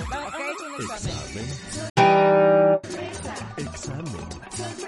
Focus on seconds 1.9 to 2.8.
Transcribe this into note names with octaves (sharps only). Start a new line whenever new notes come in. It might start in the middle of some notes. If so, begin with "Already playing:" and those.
E3 G3 D#4